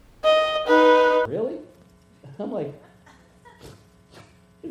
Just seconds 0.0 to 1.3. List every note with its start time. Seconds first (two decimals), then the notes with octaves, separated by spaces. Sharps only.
0.24 D#5
0.67 D#4 B4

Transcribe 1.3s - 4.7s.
really? I'm like, you